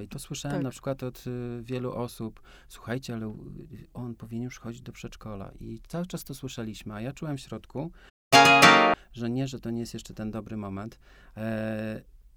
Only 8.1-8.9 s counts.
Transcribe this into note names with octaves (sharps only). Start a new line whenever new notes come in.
C#3 A#3 F5 G#5
G#4
F#3 A#3 D#4 G4 A4 F5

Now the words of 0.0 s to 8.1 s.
I to słyszałem Tak. na przykład od y, wielu osób. Słuchajcie, ale on powinien już chodzić do przedszkola. I cały czas to słyszeliśmy, a ja czułem w środku,